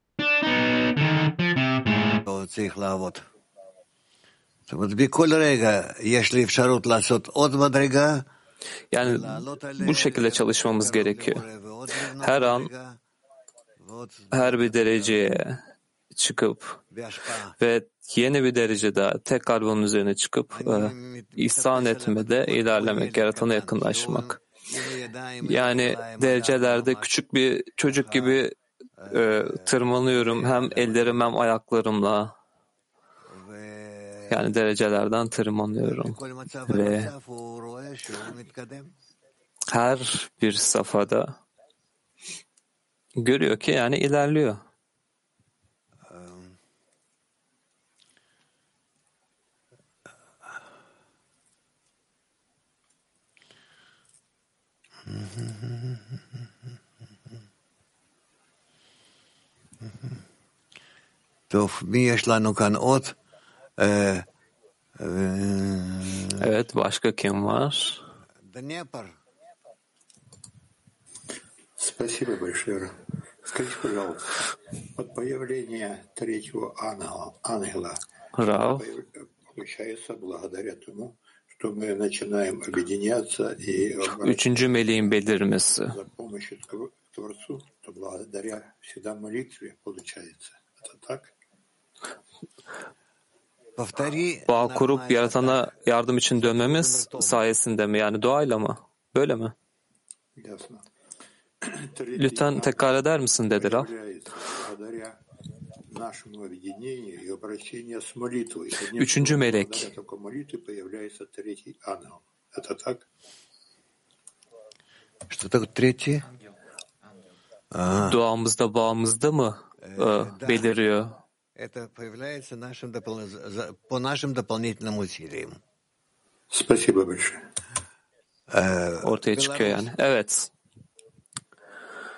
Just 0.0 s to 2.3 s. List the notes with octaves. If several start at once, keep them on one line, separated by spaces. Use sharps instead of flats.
D4
B3 D#4
D3 D#3
F3
C3
A2 G#3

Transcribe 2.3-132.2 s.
עוד צריך לעבוד. Yani bu şekilde çalışmamız gerekiyor. Her an her bir dereceye çıkıp ve yeni bir derece daha tek kalbinin üzerine çıkıp e, ihsan etmede ilerlemek, yaratana yakınlaşmak. Yani derecelerde küçük bir çocuk gibi e, e tırmanıyorum. hem ellerim hem ayaklarımla yani derecelerden tırmanıyorum ve her bir safhada görüyor ki yani ilerliyor. Tov, mi yeş kan ot? Evet, başka kim var? Спасибо большое. Скажите, пожалуйста, от появления третьего ангела, ангела Рау. получается благодаря тому, что мы начинаем объединяться и Üçüncü meleğin belirmesi. За помощью Творцу, то благодаря всегда молитве получается. Это так? Повтори. Bağ kurup yaratana yardım için dönmemiz sayesinde mi? Yani doğayla mı? Böyle mi? Ясно. Lütfen tekrar eder misin dedi Rav. Появляется благодаря нашему объединению и обращению с молитвой. Одним Üçüncü словом, melek. Благодаря такой молитве появляется третий ангел. Это так? Что такое третий? А, Duamızda, bağımızda mı e, beliriyor? Это появляется нашим допол- по нашим дополнительным усилиям. Спасибо большое. Ortaya çıkıyor yani. Evet.